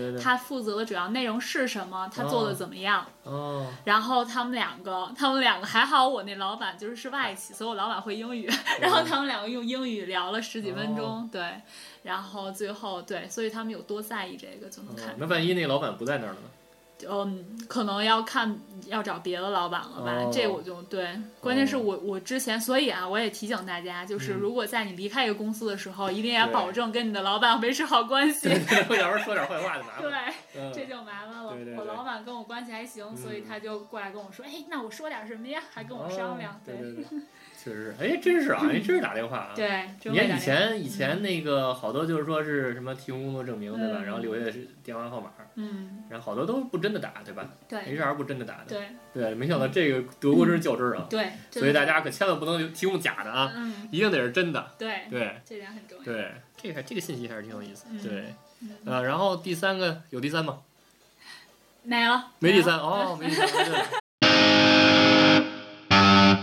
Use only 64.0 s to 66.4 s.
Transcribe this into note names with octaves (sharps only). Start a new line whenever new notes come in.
C4 D#4
G2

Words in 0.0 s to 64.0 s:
他负责的主要内容是什么？他做的哦怎么样？哦，然后他们两个，他们两个还好，我那老板就是是外企，所以我老板会英语，然后他们两个用英语聊了十几分钟，哦对，然后最后对，所以他们有多在意这个就能看？哦，那万一那个老板不在那儿了呢？嗯，可能要看要找别的老板了吧，哦。这我就对，关键是我我之前，所以啊，我也提醒大家，就是嗯。如果在你离开一个公司的时候，一定要保证跟你的老板维持好关系。会要时候说点坏话就麻烦对这就麻烦了。对对对。我老板跟我关系还行，所以他就过来跟我说：“哎，那我说点什么呀？”还跟我商量。哦对对。对，确实，哎，真是啊，哎，真是打电话啊。对，你看以前以前那个好多就是说是什么提供工作证明对吧？嗯然后留下的是电话号码，嗯，然后好多都不真的打对吧对？HR 不真的打的。对对，没想到这个德国真是较真儿啊，对，所以大家可千万不能留提供假的啊，嗯，一定得是真的。对，对这点很重要。对，这个这个信息还是挺有意思。嗯对，嗯呃，然后第三个有第三吗？没了，没第三哦，没第三，